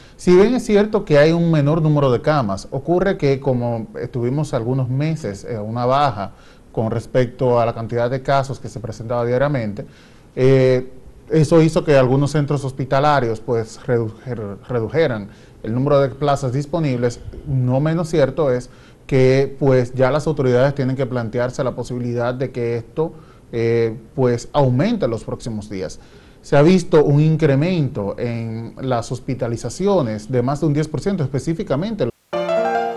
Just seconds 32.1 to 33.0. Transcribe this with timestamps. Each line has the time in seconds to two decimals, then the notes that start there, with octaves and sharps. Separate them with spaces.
32.33 F3 D5
32.49 E5
32.57 A#3
32.65 G5
32.75 F5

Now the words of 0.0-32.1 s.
Si bien es cierto que hay un menor número de camas, ocurre que como estuvimos algunos meses en una baja con respecto a la cantidad de casos que se presentaba diariamente, eh, eso hizo que algunos centros hospitalarios pues redujeran el número de plazas disponibles. No menos cierto es que pues ya las autoridades tienen que plantearse la posibilidad de que esto eh, pues aumente en los próximos días. Se ha visto un incremento en las hospitalizaciones de más de un 10%, específicamente en